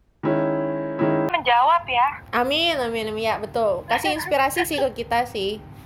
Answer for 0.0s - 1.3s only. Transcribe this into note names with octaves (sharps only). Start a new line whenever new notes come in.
D#3 G#3 C#4 E4
D#3 G#3 C#4 E4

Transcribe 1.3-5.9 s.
menjawab ya Amin, amin, amin ya betul. Kasih inspirasi sih ke kita sih.